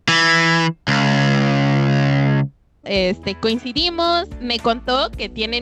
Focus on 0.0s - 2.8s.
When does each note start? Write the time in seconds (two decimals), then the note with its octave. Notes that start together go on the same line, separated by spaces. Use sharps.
0.08 E3
0.88 C#2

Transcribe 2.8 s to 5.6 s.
este coincidimos, me contó que tiene